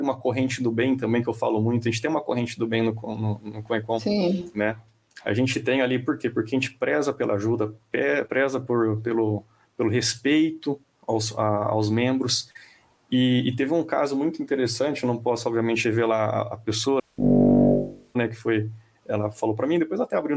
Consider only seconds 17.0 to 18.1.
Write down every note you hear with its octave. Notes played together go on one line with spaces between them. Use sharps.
G1